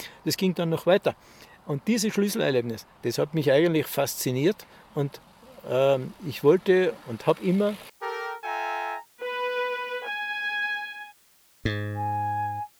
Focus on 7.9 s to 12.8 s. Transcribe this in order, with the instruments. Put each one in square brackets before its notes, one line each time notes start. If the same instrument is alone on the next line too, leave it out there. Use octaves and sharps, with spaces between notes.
[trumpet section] G4 A4 A#4
F4 A4 E5 G5 G#5 A#5
[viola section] B4
G#5
[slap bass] G#2
[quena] G#5